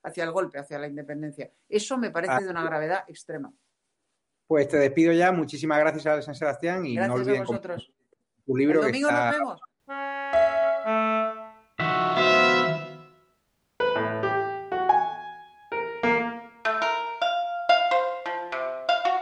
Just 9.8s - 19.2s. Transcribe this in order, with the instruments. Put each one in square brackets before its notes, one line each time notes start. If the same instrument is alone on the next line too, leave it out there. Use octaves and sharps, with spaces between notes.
[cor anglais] C#4
[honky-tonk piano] E5
[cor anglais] A3
[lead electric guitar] D#3 F3 [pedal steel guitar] F#4 E5
[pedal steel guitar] B3 C5 F5 [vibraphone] F#4 [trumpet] E5
[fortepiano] B4
A2
G4
F#4
G#5
A#4
A#3
[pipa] A3
A#4
F5
F5
C5
F3
C3
F5
F#4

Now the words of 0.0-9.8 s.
hacia el golpe, hacia la independencia. Eso me parece de una gravedad extrema. Pues te despido ya. Muchísimas gracias a San Sebastián y no Gracias a olviden vosotros. comprar tu libro el que domingo está... nos vemos.